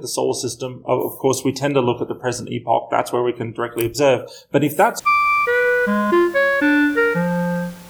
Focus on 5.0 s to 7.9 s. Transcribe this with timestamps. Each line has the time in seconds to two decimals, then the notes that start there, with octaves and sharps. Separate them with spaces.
5.06 D6
5.47 B4
5.87 G#3
6.12 F4
6.35 C#5
6.62 D4
6.96 A#4
7.15 F3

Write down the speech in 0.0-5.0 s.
the solar system, of course, we tend to look at the present epoch. That's where we can directly observe. But if that's